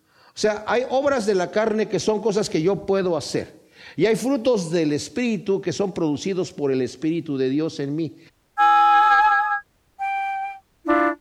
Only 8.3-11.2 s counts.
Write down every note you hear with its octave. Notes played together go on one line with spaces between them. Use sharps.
G#5 D#6 E6 G#6
G5
D4 E4 F4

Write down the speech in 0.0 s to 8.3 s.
O sea, hay obras de la carne que son cosas que yo puedo hacer. Y hay frutos del Espíritu que son producidos por el Espíritu de Dios en mí.